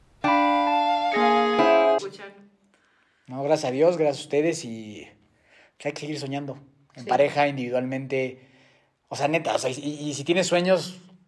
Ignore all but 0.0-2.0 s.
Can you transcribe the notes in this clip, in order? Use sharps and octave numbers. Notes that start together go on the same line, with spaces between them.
D4 F5 G5 B5
A5
A#3 G#4 G#5 A#6 C#7
C#4 E4 C5 F#5